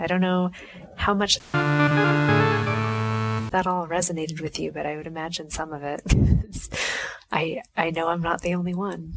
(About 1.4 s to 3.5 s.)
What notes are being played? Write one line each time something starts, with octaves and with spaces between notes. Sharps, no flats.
D3 F4
D4
D3
G#4
F4
A2 G#4
A4
G#4
A2 D5